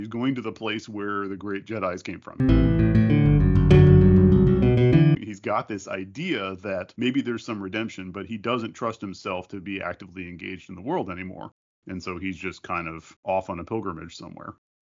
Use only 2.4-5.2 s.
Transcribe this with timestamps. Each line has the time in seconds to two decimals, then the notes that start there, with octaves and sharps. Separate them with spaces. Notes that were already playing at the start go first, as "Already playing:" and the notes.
Already playing: C3
2.49 A1 E3
2.64 A1
2.79 A2
2.95 A2
3.10 D3
3.25 G1
3.40 F#2
3.55 G1
3.71 F#2 D3 F#3
3.87 G1
4.01 G2
4.16 G1
4.32 C2
4.47 C2
4.62 B2
4.77 B2
4.93 D3 E3